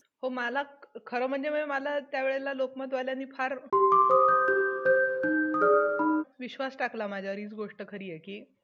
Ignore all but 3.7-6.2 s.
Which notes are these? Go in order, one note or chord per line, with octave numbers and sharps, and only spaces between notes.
G4 C6
D6
C5 D#6
G6
G4 G6
C5 G6
D#4 G6
D#6
G#4 D5 F6
D#4 B5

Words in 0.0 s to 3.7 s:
हो मला खरं म्हणजे मला त्यावेळेला लोकमतवाल्यांनी फार